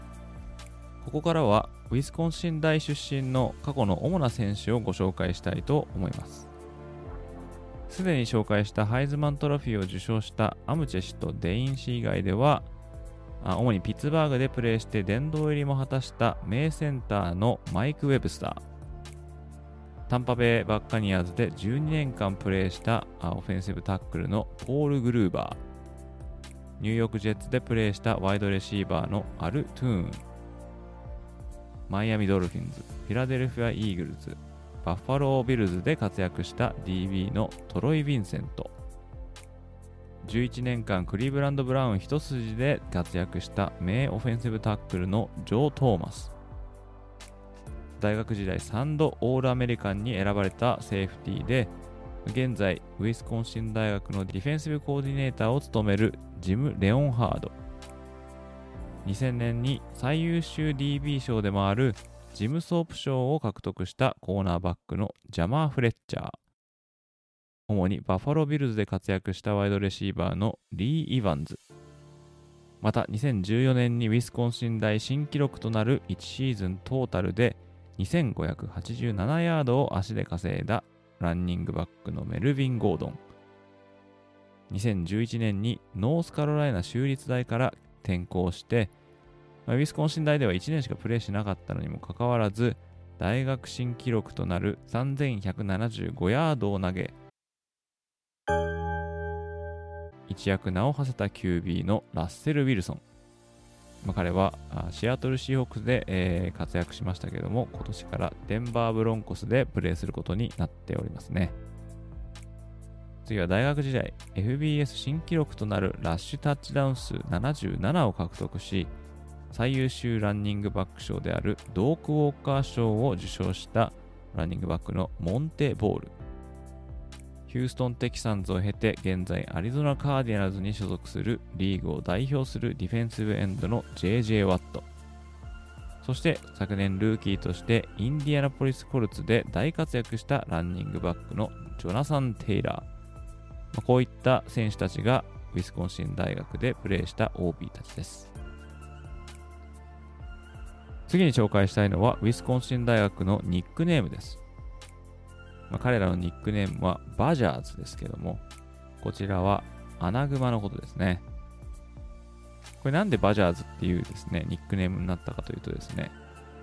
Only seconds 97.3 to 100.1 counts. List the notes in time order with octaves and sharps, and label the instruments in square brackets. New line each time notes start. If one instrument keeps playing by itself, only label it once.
[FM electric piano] E2 G#4 D5 G#5 G6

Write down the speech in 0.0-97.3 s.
ここからはウィスコンシン大出身の過去の主な選手をご紹介したいと思います。すでに紹介したハイズマントロフィーを受賞したアムチェ氏とデイン氏以外では主にピッツバーグでプレーして殿堂入りも果たした名センターのマイク・ウェブスター。タンパベイ・バッカニアーズで12年間プレーしたオフェンシブタックルのポール・グルーバー。ニューヨークジェッツでプレーしたワイドレシーバーのアル・トゥーン、マイアミドルフィンズ、フィラデルフィア・イーグルズ、バッファロー・ビルズで活躍した DB のトロイ・ヴィンセント、11年間クリーブランド・ブラウンズ一筋で活躍した名オフェンシブタックルのジョー・トーマス、大学時代3度オールアメリカンに選ばれたセーフティーで、現在、ウィスコンシン大学のディフェンシブコーディネーターを務めるジム・レオンハード。2000年に最優秀 DB 賞でもある ジム・ソープ賞を獲得したコーナーバックのジャマー・フレッチャー。主にバファロービルズで活躍したワイドレシーバーのリー・イヴァンズ。また2014年にウィスコンシン大新記録となる1シーズントータルで 2587ヤードを足で稼いだ ランニングバックのメルヴィン・ゴードン。2011年にノースカロライナ州立大から転校して、ウィスコンシン大では1年しかプレーしなかったのにもかかわらず、大学新記録となる3175ヤードを投げ、